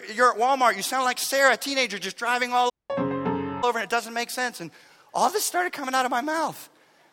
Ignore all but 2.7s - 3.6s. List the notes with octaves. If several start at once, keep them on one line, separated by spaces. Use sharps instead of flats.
C#5
F#2 C#3 C5
C5
F#2 C#3 A4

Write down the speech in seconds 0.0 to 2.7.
you're at Walmart? You sound like Sarah, a teenager, just driving all